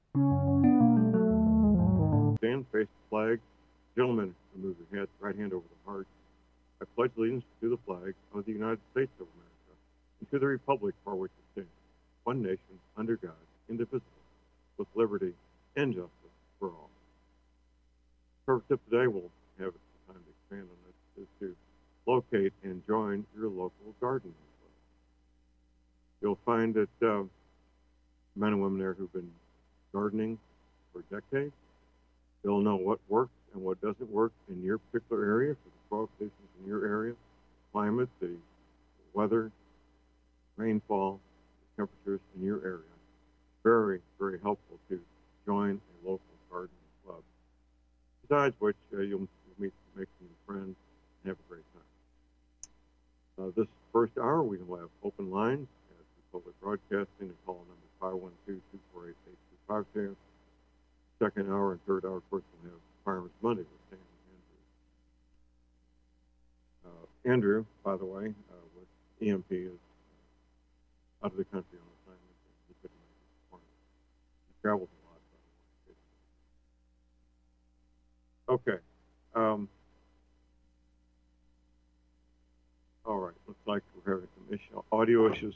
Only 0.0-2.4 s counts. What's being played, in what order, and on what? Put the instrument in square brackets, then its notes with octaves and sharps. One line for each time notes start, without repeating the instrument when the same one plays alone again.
[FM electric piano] C#3 [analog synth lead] C#4
[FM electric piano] F#2
F#2
[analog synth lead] B3 [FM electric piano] D4
[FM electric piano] B2 [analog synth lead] A#3
[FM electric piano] G3 [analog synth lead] A3
[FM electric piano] F#3 [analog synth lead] A3
[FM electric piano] D#2
D#2
[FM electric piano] A1 [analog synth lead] G#3
[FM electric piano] G#2 [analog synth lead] F3
[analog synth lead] F#3
[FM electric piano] G#2 [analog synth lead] D#3
[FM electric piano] A2 [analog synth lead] D3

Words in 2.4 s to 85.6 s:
stand, face the flag. Gentlemen, remove your heads, right hand over the heart. I pledge allegiance to the flag of the United States of America and to the republic for which it stands, one nation, under God, indivisible, with liberty and justice for all. Purpose of today, we'll have time to expand on this, is to locate and join your local gardening club. You'll find that uh, men and women there who've been gardening for decades, they'll know what works and what doesn't work in your particular area, for the soil conditions in your area, climate, the weather, rainfall, temperatures in your area. Very, very helpful to join a local gardening club. Besides which, uh, you'll meet, make some friends and have a great time. Uh, this first hour, we will have open lines at the public broadcasting and call number 512-248-8252. Second hour and third hour, of course, we'll have Firearms Monday with Sam and Andrew. Uh, Andrew, by the way, uh, with EMP is uh, out of the country on assignment. He couldn't make it morning. He travels a lot. Okay. Um, all right. Looks like we're having some issue, audio issues